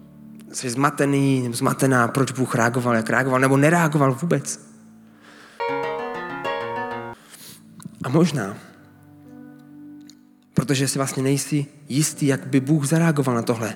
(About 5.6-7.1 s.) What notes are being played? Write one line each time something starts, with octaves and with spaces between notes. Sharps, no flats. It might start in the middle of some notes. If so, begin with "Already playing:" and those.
Already playing: A#4 C#5
C#3
G#3
B3
F3
C#3
G#3 A#4 C#5
A#2
B3
A#2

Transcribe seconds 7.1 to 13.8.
A možná, protože si vlastně nejsi jistý, jak by Bůh zareagoval na tohle,